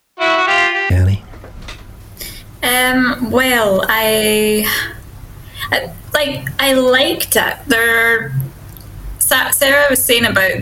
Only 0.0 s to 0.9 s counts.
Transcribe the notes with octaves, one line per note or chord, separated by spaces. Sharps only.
E4 F#4
F#4
F4 G4
G4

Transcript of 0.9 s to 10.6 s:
Annie? Um, well, I, I like I liked it. There, Sa- Sarah was saying about